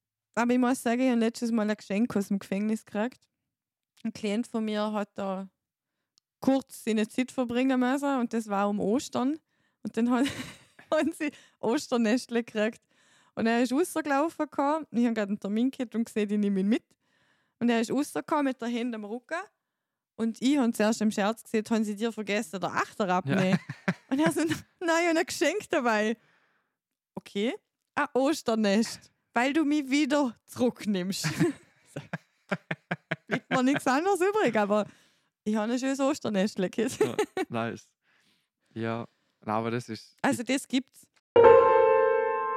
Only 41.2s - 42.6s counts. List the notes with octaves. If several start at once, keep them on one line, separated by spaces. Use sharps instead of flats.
A#4
A4 C5